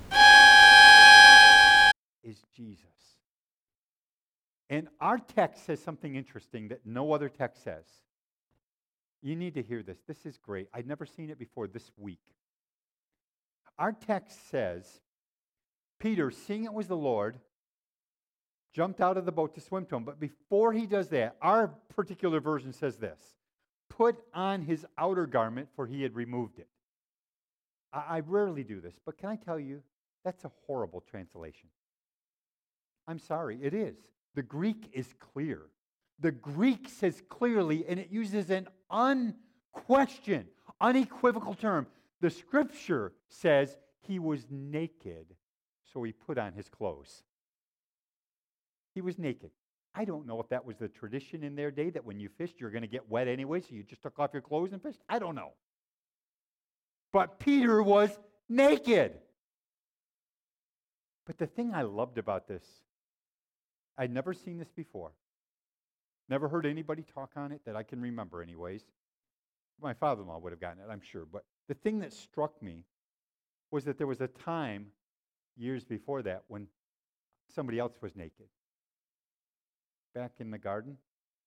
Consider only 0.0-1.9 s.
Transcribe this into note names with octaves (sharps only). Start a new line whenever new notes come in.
G5 G#5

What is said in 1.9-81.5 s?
is Jesus. And our text says something interesting that no other text says. You need to hear this. This is great. I'd never seen it before this week. Our text says Peter, seeing it was the Lord, jumped out of the boat to swim to him. But before he does that, our particular version says this put on his outer garment, for he had removed it. I, I rarely do this, but can I tell you, that's a horrible translation. I'm sorry, it is. The Greek is clear. The Greek says clearly, and it uses an unquestioned, unequivocal term. The scripture says he was naked, so he put on his clothes. He was naked. I don't know if that was the tradition in their day that when you fished, you're going to get wet anyway, so you just took off your clothes and fished. I don't know. But Peter was naked. But the thing I loved about this, I'd never seen this before. Never heard anybody talk on it that I can remember, anyways. My father in law would have gotten it, I'm sure. But the thing that struck me was that there was a time years before that when somebody else was naked back in the garden,